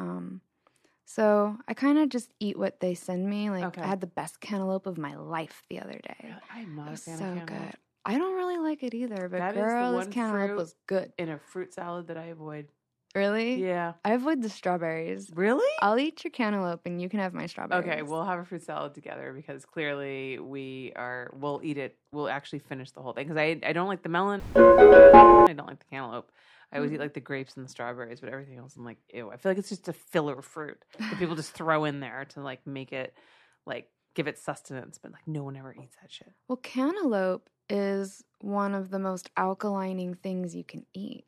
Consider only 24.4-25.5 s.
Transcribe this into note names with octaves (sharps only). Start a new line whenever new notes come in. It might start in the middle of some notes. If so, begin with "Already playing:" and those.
F4 B4 C#5
E4 G#4 B4 F#5
E4 B4 C#5
F4 A4 D5 G#5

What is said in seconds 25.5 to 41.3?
I don't like the cantaloupe. I always eat mm. like the grapes and the strawberries, but everything else I'm like ew. I feel like it's just a filler fruit that people just throw in there to like make it like give it sustenance, but like no one ever eats that shit. Well, cantaloupe is one of the most alkalining things you can eat.